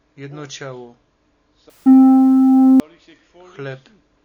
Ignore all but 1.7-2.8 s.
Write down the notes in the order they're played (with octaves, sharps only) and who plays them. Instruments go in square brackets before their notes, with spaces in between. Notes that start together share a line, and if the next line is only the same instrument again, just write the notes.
[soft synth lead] C4